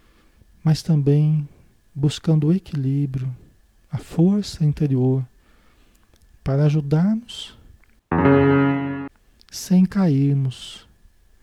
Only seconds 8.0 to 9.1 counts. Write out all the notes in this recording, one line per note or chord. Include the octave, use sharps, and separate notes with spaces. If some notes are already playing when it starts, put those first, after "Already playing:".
E2
F#2
C#3